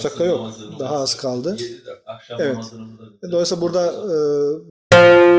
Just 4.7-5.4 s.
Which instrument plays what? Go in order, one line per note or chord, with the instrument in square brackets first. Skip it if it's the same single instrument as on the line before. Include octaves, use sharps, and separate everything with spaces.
[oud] F3